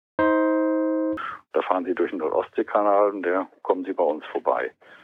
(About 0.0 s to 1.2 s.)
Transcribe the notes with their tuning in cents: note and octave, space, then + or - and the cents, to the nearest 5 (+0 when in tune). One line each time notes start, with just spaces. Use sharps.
D#4 +35 C5 +0